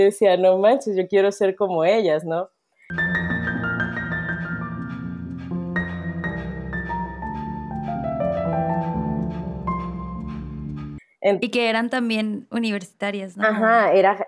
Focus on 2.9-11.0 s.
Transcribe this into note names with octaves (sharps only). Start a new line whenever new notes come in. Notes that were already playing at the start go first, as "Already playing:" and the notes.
Already playing: E2 F3 G6
A6
F2
A#6
A#2 A6
G6
A#2
F6
F3 G6
A#6
E2
A6
F3 G6
F6
A#2
D6
C3
F2
C3
F3
F2 A#6
E3
C2 A#6
C2
F3 A6
A#5
F3
A#5
D2 A5
F3
D2 G5
F5
C3
E5
F2 D5
E5
E3
G5
F3 A5
D2
F3
C2
F3 C6
C2
D2
D2
D3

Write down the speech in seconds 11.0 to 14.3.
y que eran también universitarias, ¿no? Ajá, era...